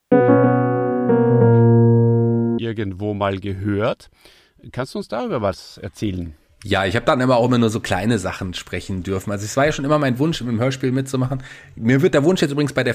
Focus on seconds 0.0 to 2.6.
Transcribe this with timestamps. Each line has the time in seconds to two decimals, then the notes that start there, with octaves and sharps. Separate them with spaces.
0.12 C#3 B3
0.20 B2
0.28 A#2 C#4
0.37 B2
0.44 B3
1.09 A#3
1.29 B2
1.41 A#2 A#3